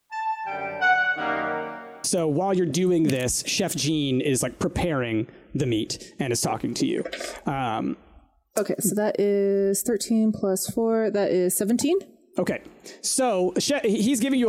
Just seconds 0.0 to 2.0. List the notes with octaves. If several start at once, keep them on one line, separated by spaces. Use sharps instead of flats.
A5
F#2 D3 G3 G5
F#5
F#2 D#3 G3 A#3